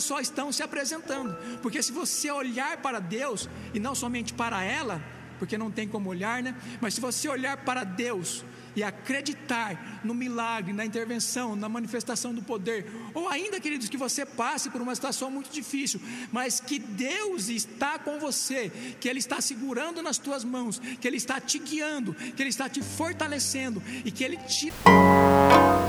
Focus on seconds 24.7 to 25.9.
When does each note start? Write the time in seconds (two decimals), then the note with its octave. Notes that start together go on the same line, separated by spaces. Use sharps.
24.86 F#2 C#3 G#3 A#4 B5 C6
25.50 B3 D#4 F4